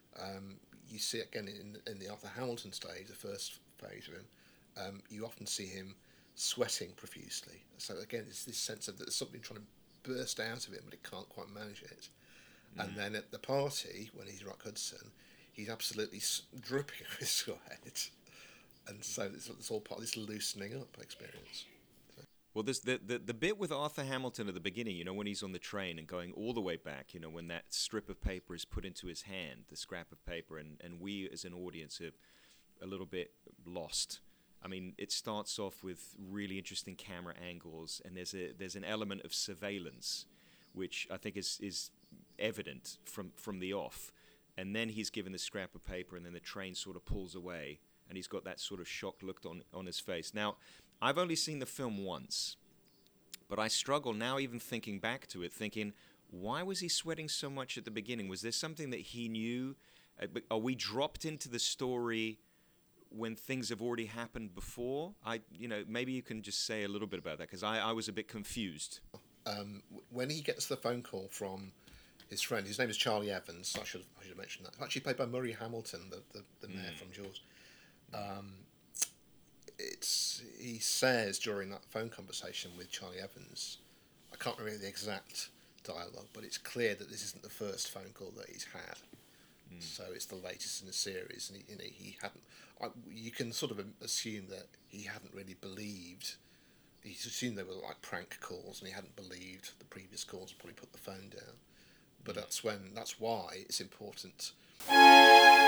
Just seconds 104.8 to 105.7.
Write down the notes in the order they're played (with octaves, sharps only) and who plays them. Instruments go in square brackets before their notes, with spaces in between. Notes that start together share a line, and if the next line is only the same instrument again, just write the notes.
[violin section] C#4 F4 A4 G#5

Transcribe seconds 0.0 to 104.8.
um, you see again in in the Arthur Hamilton stage, the first phase of him. Um, you often see him sweating profusely. So again, it's this sense of that there's something trying to burst out of him, but it can't quite manage it. Mm. And then at the party, when he's Rock Hudson, he's absolutely dripping with sweat, and so it's, it's all part of this loosening up experience. Well, there's the, the the bit with Arthur Hamilton at the beginning, you know, when he's on the train and going all the way back, you know, when that strip of paper is put into his hand, the scrap of paper, and, and we as an audience are a little bit lost. I mean, it starts off with really interesting camera angles, and there's a there's an element of surveillance, which I think is is evident from from the off and then he's given the scrap of paper, and then the train sort of pulls away, and he's got that sort of shocked look on on his face. Now, I've only seen the film once, but I struggle now, even thinking back to it, thinking, why was he sweating so much at the beginning? Was there something that he knew? Uh, are we dropped into the story? when things have already happened before i you know maybe you can just say a little bit about that because I, I was a bit confused um, when he gets the phone call from his friend. His name is Charlie Evans. I should I should have mentioned that. Actually played by Murray Hamilton, the the, the mayor mm. from Jaws. Um, it's he says during that phone conversation with Charlie Evans, I can't remember the exact dialogue, but it's clear that this isn't the first phone call that he's had. Mm. So it's the latest in the series, and he, you know, he hadn't. I, you can sort of assume that he hadn't really believed. He assumed they were like prank calls, and he hadn't believed the previous calls. And probably put the phone down but that's when that's why it's important